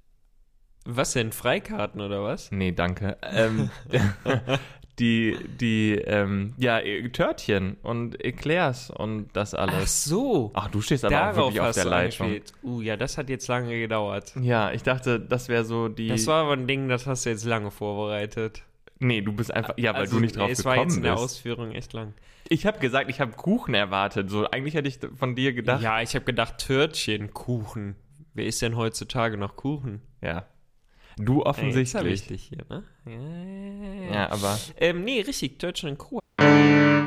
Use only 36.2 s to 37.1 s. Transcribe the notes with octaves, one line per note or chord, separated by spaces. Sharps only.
G#2 D3 D5